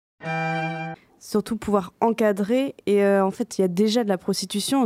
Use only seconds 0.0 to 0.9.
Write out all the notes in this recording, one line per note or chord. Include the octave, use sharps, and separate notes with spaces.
E3 G5